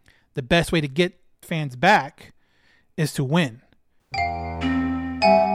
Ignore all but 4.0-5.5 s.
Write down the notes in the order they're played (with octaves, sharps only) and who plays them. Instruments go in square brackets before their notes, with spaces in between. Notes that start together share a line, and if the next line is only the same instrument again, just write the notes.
[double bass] E2 [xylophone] F5 G5
[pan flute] C4
[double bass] G3 [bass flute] E5 [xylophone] F#5 G#5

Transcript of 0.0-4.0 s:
The best way to get fans back is to win.